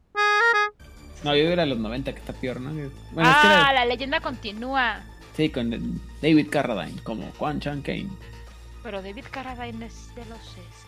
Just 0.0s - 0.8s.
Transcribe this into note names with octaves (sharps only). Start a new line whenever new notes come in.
G#4
A#4
G#4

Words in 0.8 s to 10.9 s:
No, yo era los 90, que está peor, ¿no? ah, la leyenda continúa. Sí, con David Carradine, como Quan Chan Kane. Pero David Carradine es de los,